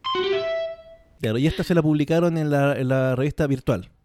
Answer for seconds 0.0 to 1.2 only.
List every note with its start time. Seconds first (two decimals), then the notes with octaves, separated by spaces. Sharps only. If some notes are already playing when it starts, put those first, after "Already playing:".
0.06 C6
0.15 F#4
0.24 G4
0.33 E5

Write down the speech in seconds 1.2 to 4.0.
Claro, y esta se la publicaron en la, en la revista virtual.